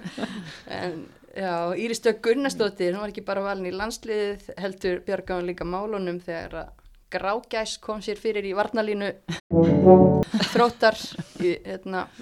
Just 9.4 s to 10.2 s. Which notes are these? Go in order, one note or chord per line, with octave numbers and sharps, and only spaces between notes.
F#2 E3
D3 A3 D4
F#2 F#3
D3 A3 D4